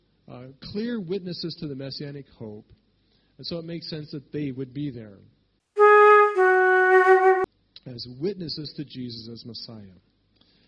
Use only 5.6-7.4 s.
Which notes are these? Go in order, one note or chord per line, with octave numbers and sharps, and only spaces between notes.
G#4
F#4